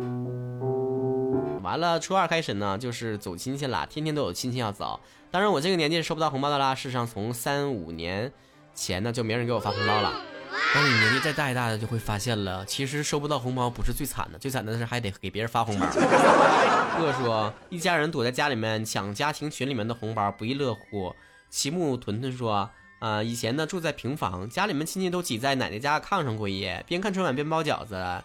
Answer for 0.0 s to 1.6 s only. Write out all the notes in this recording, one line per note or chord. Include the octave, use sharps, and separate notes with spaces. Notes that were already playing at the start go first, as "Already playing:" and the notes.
Already playing: B2
B2
C3
C3
D2 D3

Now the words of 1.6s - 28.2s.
完了，初二开始呢，就是走亲戚了，天天都有亲戚要走。当然，我这个年纪收不到红包的啦。事实上，从三五年前呢，就没人给我发红包了。当你年纪再大一大的，就会发现了，其实收不到红包不是最惨的，最惨的是还得给别人发红包。哥说，一家人躲在家里面抢家庭群里面的红包，不亦乐乎。齐木屯屯说。啊，以前呢住在平房，家里面亲戚都挤在奶奶家炕上过夜，边看春晚边包饺子。